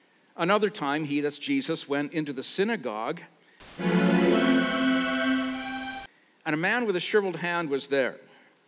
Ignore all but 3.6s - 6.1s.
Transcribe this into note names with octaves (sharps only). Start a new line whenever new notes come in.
F3 F#3 A3 C#4 F4 B4
C4 E5 C#6 F#6 G6
G5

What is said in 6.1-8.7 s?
and a man with a shriveled hand was there.